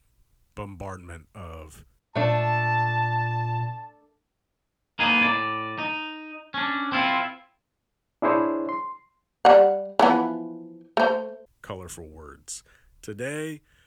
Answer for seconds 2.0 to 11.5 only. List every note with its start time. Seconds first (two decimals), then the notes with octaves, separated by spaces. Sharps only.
2.15 A#2 A3 D4 A5
4.99 A#3 B3 D#4 G#4
5.21 A2 D5
5.78 D#4
6.54 C#4 D4
6.92 C4 E4 F4
8.22 D4 E4 G#4 C5 C#5
8.69 C6
9.45 G3 F#5
9.99 E3 F3 B3
10.97 A3 C5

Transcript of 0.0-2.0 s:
bombardment of